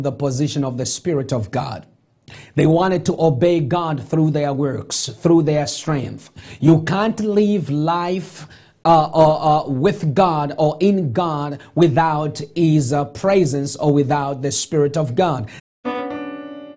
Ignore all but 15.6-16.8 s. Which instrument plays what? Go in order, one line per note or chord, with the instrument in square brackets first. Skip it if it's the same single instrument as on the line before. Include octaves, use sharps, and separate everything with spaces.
[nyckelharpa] B3 [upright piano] D4
[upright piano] C#4
D4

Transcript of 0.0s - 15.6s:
the position of the Spirit of God. They wanted to obey God through their works, through their strength. You can't live life uh, uh, uh, with God or in God without His uh, presence or without the Spirit of God.